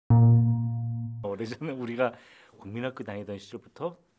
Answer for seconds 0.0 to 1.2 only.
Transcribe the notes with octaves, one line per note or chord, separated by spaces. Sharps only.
A#2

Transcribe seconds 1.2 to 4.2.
오래전에 우리가 국민학교 다니던 시절부터